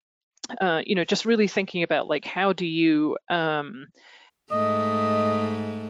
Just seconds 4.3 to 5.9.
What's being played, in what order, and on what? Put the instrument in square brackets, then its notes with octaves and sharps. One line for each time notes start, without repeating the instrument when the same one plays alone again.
[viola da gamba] G#2 A3 [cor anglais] D#5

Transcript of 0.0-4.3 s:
uh, you know, just really thinking about like how do you um,